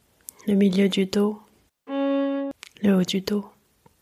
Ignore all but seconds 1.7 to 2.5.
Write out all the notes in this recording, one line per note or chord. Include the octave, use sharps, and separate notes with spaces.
C#4